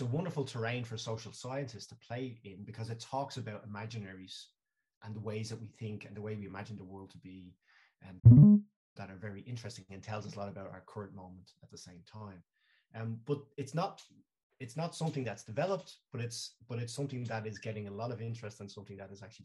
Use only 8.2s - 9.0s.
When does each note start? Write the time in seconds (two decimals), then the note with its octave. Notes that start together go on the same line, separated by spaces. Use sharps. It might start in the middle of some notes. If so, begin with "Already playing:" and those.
8.25 A#2
8.31 B3
8.37 D3
8.42 G#3